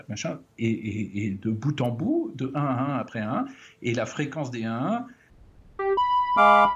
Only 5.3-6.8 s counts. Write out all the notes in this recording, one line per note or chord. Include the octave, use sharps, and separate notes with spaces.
G4
B5
G#3 F5 D6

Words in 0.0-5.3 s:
Machin, et, et, de bout en bout, de 1 à 1 après 1, et la fréquence des 1 à 1